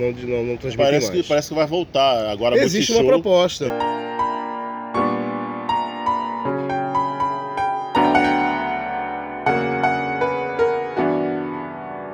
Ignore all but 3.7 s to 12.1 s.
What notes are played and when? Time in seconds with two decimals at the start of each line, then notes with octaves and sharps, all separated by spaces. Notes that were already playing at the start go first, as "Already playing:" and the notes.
Already playing: A#2 A#3 D4 G5
3.80 A#5
4.19 B5
4.94 A#2 G3 B3 D4 C#6
5.69 A#5
6.06 B5
6.45 C#3 F#3 C#4
6.70 G5
6.95 B5
7.20 B5
7.57 G5
7.95 D2 D3 F#3 B3 D4 A#5
8.04 G5
8.15 F#5
8.24 G5
9.46 E2 C#3 F#3 A#3 F#5
9.83 F#5
10.21 B4
10.59 A#4
10.97 G2 E3 B3 D4 F#4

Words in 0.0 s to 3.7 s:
não, não, não transmitem parece mais. Que, parece que vai voltar. Agora Existe uma proposta.